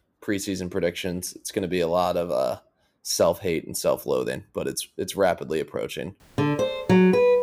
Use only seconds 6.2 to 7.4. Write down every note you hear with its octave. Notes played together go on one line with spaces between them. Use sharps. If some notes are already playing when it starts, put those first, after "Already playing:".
D3
C5
F#3
B4